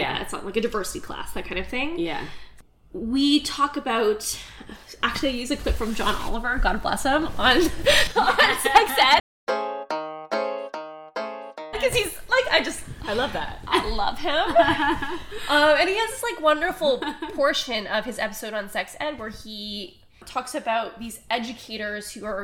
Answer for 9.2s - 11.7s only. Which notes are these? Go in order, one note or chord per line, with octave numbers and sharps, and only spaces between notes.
A3 C#4 G#4 C5
D#3
A3 C#4 G#4 C5
D#3
A3 C#4 G#4 C5
D#3